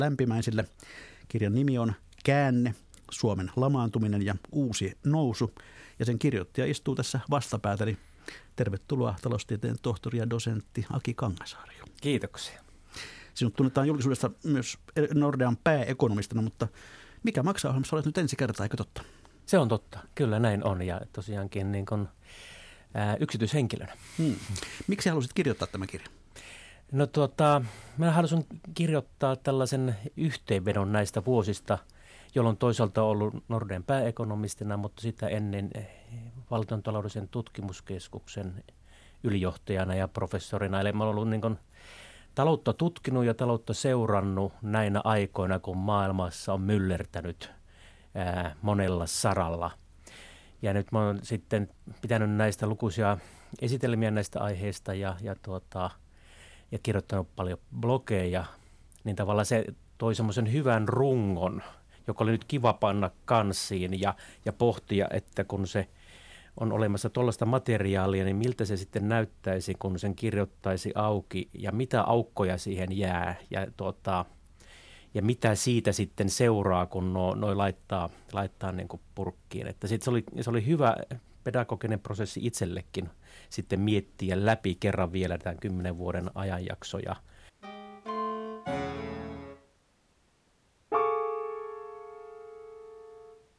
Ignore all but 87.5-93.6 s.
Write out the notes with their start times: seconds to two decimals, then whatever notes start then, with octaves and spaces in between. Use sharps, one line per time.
87.63 G#3 G4 D#5
88.06 A3 F4 C6
88.66 E1 C#2 A2 C#3 C#4 F#5
88.95 A3
90.92 G#4 A4 F5 C#6 D6